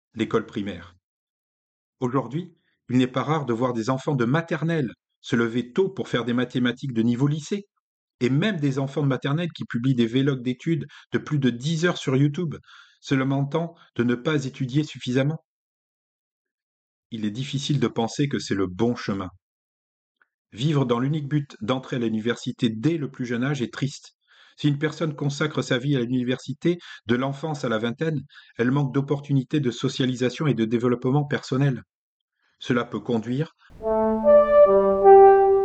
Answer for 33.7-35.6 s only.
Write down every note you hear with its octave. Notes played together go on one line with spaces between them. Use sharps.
A3
D5
G3
G4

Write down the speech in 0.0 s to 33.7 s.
l'école primaire. Aujourd'hui, il n'est pas rare de voir des enfants de maternelle se lever tôt pour faire des mathématiques de niveau lycée, et même des enfants de maternelle qui publient des vlogs d'études de plus de 10 heures sur YouTube, se lamentant de ne pas étudier suffisamment. Il est difficile de penser que c'est le bon chemin. Vivre dans l'unique but d'entrer à l'université dès le plus jeune âge est triste, si une personne consacre sa vie à l'université, de l'enfance à la vingtaine, elle manque d'opportunités de socialisation et de développement personnel. Cela peut conduire